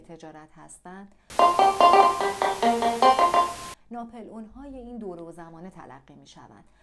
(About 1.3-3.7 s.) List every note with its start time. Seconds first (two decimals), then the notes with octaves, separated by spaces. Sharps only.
1.39 F4
1.59 G4
1.80 F4
1.93 G4
2.00 F4
2.20 G3
2.42 G3
2.62 A#3
2.82 A#3
3.02 C4
3.19 F4
3.34 F4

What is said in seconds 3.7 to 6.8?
ناپل اونهای این دوره و زمانه تلقی می شوند